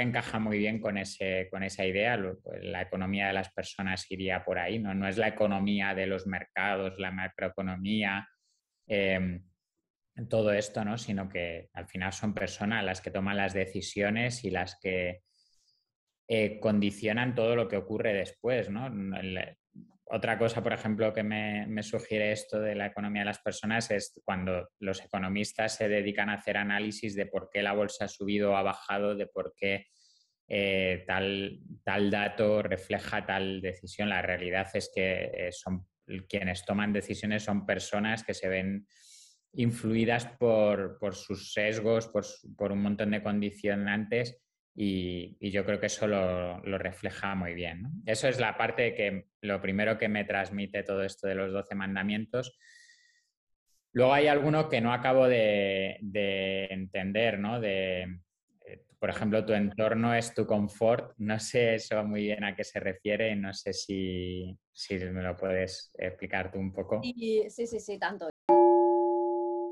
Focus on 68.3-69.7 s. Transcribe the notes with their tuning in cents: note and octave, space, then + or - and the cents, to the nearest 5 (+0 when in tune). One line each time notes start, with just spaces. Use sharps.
F4 +0 D5 +0 G#5 +30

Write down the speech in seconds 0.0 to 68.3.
encaja muy bien con, ese, con esa idea. Pues, la economía de las personas iría por ahí, ¿no? No es la economía de los mercados, la macroeconomía, em, todo esto, ¿no? Sino que al final son personas las que toman las decisiones y las que eh, condicionan todo lo que ocurre después, ¿no? otra cosa, por ejemplo, que me, sugiere esto de la economía de las personas es cuando los economistas se dedican a hacer análisis de por qué la bolsa ha subido o ha bajado, de por qué eh, tal, tal dato refleja tal decisión. La realidad es que eh, son quienes toman decisiones son personas que se ven influidas por, sus sesgos, por, un montón de condicionantes y, yo creo que eso lo, refleja muy bien. Eso es la parte que lo primero que me transmite todo esto de los doce mandamientos. Luego hay alguno que no acabo de, entender, ¿no? De, por ejemplo, tu entorno es tu confort. No sé eso muy bien a qué se refiere. No sé si, si me lo puedes explicar tú un poco. sí, sí, sí, tanto